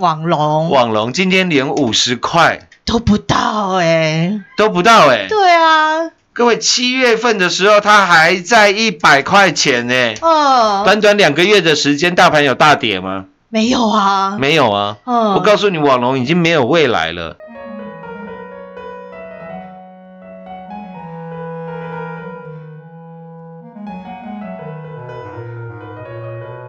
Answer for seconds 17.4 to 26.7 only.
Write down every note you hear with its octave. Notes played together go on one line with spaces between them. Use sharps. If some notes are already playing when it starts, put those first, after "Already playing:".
Already playing: D#5
A#3
C#5
G#3
B4
E3
F#3 A#4
G#3
F#3 A#4 B4
C#5
B4
E5
D#5
E3 E5
F#3 F#5
E5
F#5
G#3 G#5
F#3
E3 A#5
B4
A#4
B4
A#4
F#3 B4
E3
D#3
E3
A#3
G#3
F#3 G#5
A#3 F#5
G#3 F#5
F#3 E5
D#3 B4
B4
B2
B4
G#2
A#2 A#4
A#4
G#2
B4
B2 D#5
A#2 C#5
C#5
D#5
B2 B4